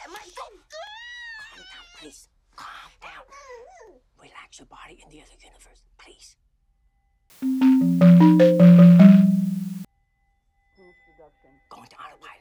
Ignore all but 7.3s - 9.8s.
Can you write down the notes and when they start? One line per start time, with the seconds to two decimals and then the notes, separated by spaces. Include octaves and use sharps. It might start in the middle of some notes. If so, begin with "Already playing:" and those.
7.42 C4
7.62 C4
7.81 F3
8.01 F3
8.20 D#4
8.40 C5
8.60 F3
8.79 F3
8.99 G3